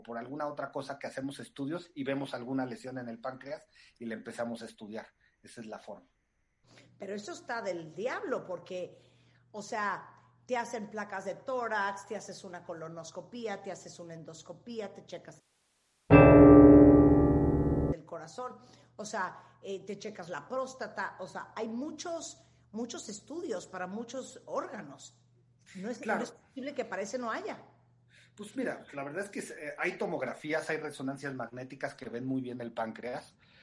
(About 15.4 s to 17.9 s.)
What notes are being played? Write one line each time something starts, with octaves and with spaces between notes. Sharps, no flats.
D#1 C#2 D4 G4 D7 E7